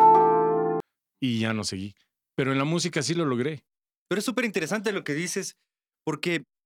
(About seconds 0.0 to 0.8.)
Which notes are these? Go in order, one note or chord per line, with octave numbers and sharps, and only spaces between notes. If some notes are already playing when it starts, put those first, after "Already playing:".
Already playing: C3 E3 A3 D4 F4 A4
G4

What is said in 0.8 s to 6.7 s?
Y ya no seguí. Pero en la música sí lo logré. Pero es súper interesante lo que dices, porque